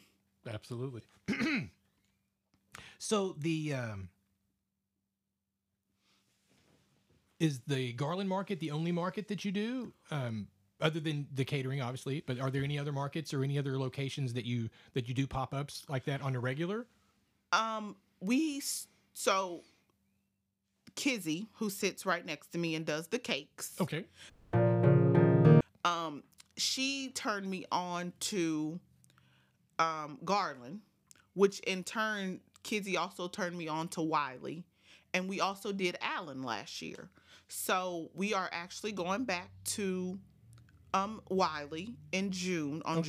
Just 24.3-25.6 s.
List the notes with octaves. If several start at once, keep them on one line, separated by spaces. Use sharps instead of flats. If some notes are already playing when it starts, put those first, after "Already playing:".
A#2 F3
C#3 F3
D#3 F3
D#3 A#3